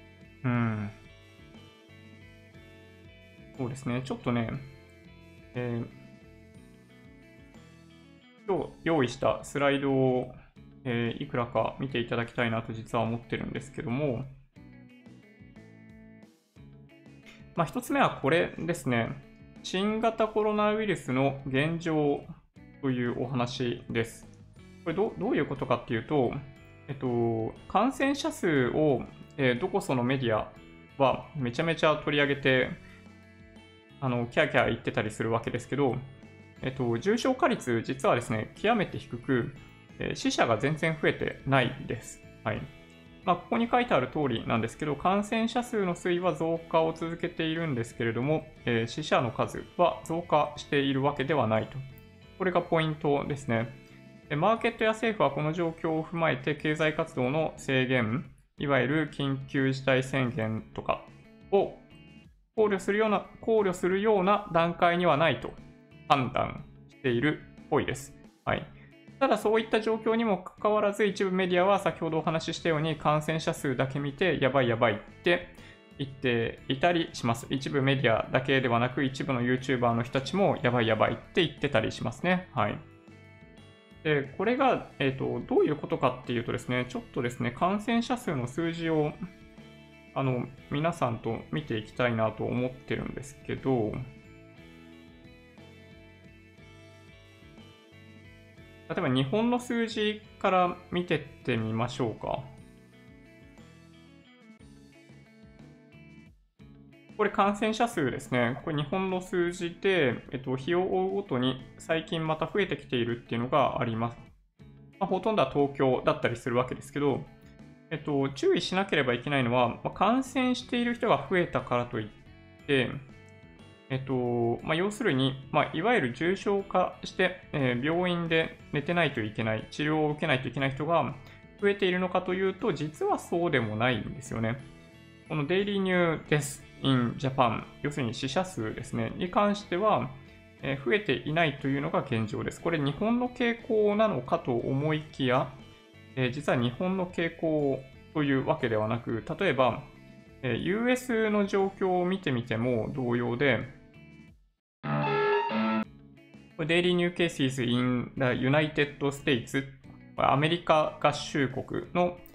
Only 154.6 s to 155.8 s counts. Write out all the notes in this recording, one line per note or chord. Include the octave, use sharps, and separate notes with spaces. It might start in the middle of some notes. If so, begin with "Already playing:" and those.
D2
G#4 A5
A#5
A3 C#5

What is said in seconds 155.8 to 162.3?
Daily New Cases in the United States アメリカ合衆国の